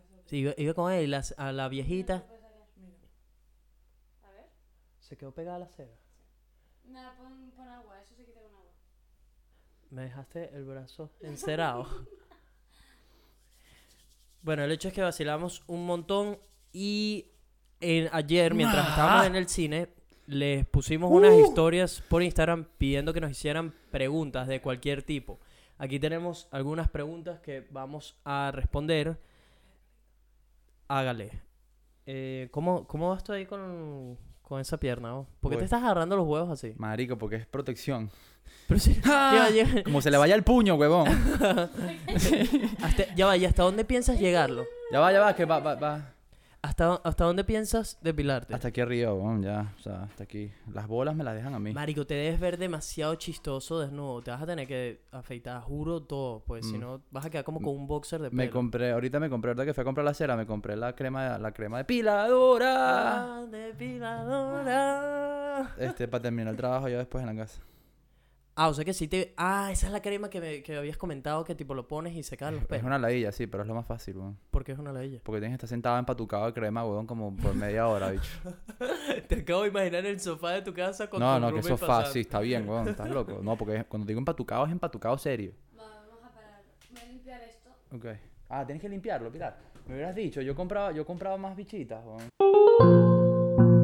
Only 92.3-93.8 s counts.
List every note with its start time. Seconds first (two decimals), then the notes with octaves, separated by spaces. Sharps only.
92.40 G4
92.54 G#4
92.67 A#4
92.80 A#2 F3 C5
93.58 A#2 F3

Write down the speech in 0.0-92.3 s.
Sí, iba, iba con él y las- a la viejita. Se quedó pegada a la cera. Nada, pon, pon agua, eso se quita con agua. Me dejaste el brazo encerado. bueno, el hecho es que vacilamos un montón y en- ayer, mientras estábamos en el cine, les pusimos unas historias por Instagram pidiendo que nos hicieran preguntas de cualquier tipo. Aquí tenemos algunas preguntas que vamos a responder. Hágale. Eh, ¿cómo, ¿Cómo vas tú ahí con, con esa pierna? vos? ¿Por qué te Voy. estás agarrando los huevos así? Marico, porque es protección. Pero si- ya, ya- Como se le vaya el puño, huevón. hasta, ya va, ¿y hasta dónde piensas llegarlo? Ya va, ya va, que va, va, va. ¿Hasta, ¿Hasta dónde piensas depilarte? Hasta aquí arriba, huevón, ya. O sea, hasta aquí. Las bolas me las dejan a mí. Marico, te debes ver demasiado chistoso desnudo. Te vas a tener que afeitar, juro todo. Pues si Mm. no, vas a quedar como con un boxer de Me pelo. compré, ahorita me compré, ahorita que fui a comprar la cera, me compré la crema, la crema depiladora. Ah, depiladora. Este, para terminar el trabajo yo después en la casa. Ah, o sea que sí te... Ah, esa es la crema que, me, que habías comentado que tipo lo pones y se caen los Es pelos. una ladilla, sí, pero es lo más fácil, weón. Porque es una ladilla. Porque tienes que estar sentado empatucado de crema, weón, como por media hora, bicho. Te acabo de imaginar el sofá de tu casa con No, tu no, que roommate sofá, pasando. sí, está bien, weón, estás loco. No, porque es- cuando digo empatucado es empatucado serio. Va, vamos a parar. Voy a limpiar esto. Ok. Ah, tienes que limpiarlo, Pilar. Me hubieras dicho, yo compraba, yo compraba más bichitas, weón.